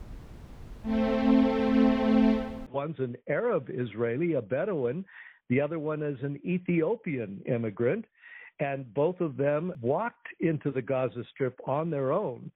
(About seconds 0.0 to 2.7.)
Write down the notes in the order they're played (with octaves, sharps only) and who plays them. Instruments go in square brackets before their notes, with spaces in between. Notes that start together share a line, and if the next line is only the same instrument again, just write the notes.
[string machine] A3 C4